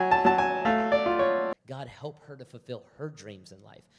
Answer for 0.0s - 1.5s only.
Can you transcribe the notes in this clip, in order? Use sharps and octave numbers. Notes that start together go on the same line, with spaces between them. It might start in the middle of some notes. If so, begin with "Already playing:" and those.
Already playing: F#3 G#5
A5
F#3 A5
G#5
A3 F5
D5
F4
C#5